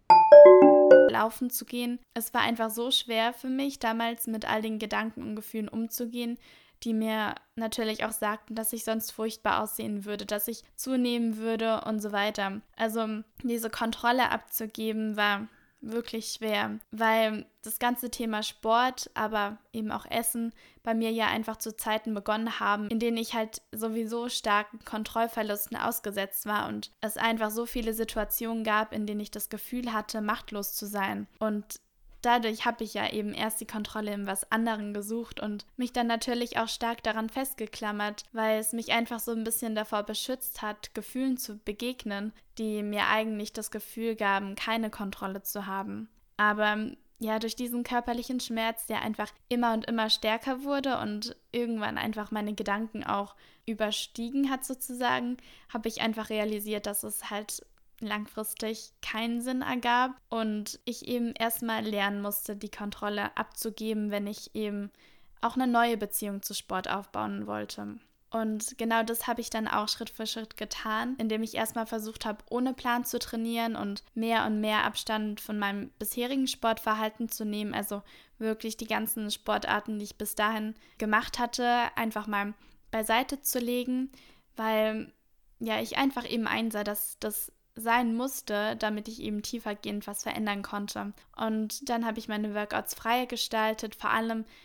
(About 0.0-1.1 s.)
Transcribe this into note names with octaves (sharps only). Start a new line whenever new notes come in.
A5
D5
F#4
D4
C5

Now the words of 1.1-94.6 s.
laufen zu gehen. Es war einfach so schwer für mich, damals mit all den Gedanken und Gefühlen umzugehen, die mir natürlich auch sagten, dass ich sonst furchtbar aussehen würde, dass ich zunehmen würde und so weiter. Also diese Kontrolle abzugeben war wirklich schwer, weil das ganze Thema Sport, aber eben auch Essen bei mir ja einfach zu Zeiten begonnen haben, in denen ich halt sowieso starken Kontrollverlusten ausgesetzt war und es einfach so viele Situationen gab, in denen ich das Gefühl hatte, machtlos zu sein. Und dadurch habe ich ja eben erst die Kontrolle in was anderen gesucht und mich dann natürlich auch stark daran festgeklammert, weil es mich einfach so ein bisschen davor beschützt hat, Gefühlen zu begegnen, die mir eigentlich das Gefühl gaben, keine Kontrolle zu haben. Aber ja, durch diesen körperlichen Schmerz, der einfach immer und immer stärker wurde und irgendwann einfach meine Gedanken auch überstiegen hat sozusagen, habe ich einfach realisiert, dass es halt langfristig keinen Sinn ergab und ich eben erstmal lernen musste, die Kontrolle abzugeben, wenn ich eben auch eine neue Beziehung zu Sport aufbauen wollte. Und genau das habe ich dann auch Schritt für Schritt getan, indem ich erstmal versucht habe, ohne Plan zu trainieren und mehr und mehr Abstand von meinem bisherigen Sportverhalten zu nehmen. Also wirklich die ganzen Sportarten, die ich bis dahin gemacht hatte, einfach mal beiseite zu legen, weil ja ich einfach eben einsah, dass das sein musste, damit ich eben tiefergehend was verändern konnte. Und dann habe ich meine Workouts freier gestaltet, vor allem